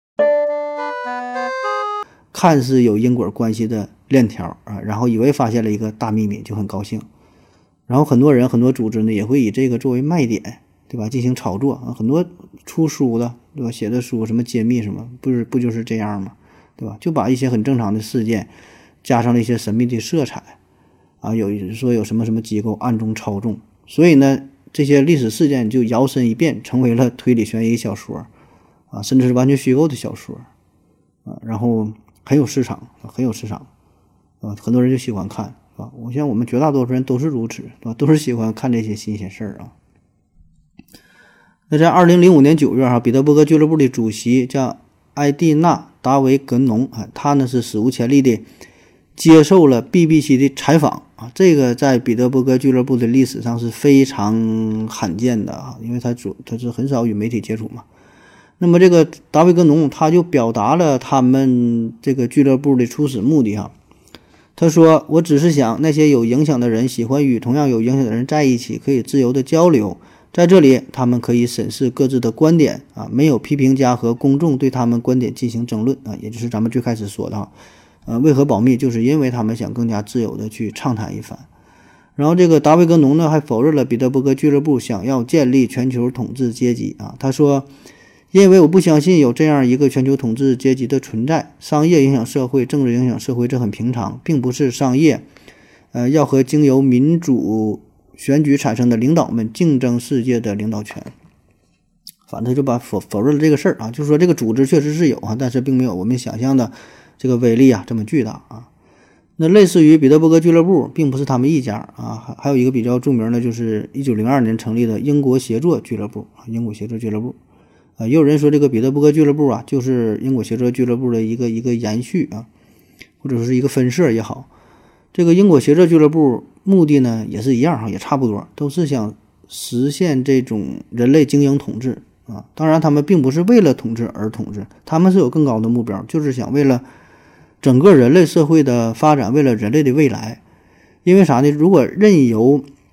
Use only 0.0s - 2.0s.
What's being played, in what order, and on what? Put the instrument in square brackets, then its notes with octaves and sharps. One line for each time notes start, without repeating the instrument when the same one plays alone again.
[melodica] D4 [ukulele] D5
[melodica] D4
B4
B3
C5
G#4